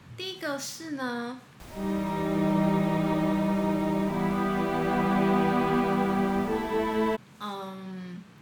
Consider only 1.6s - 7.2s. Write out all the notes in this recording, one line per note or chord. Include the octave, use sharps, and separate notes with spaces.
E3 G3 D#4
E3 G3 B3 E4 G4
A3 E4 A4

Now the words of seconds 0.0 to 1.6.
第一个是呢，